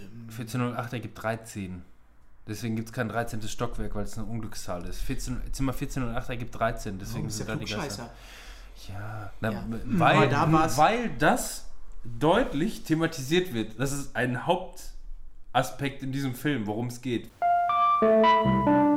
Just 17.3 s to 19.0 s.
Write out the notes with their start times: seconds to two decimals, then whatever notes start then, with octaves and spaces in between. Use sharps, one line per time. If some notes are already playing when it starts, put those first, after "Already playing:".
17.42 F5
17.69 D6
18.02 A3
18.24 B5
18.45 C2
18.67 D4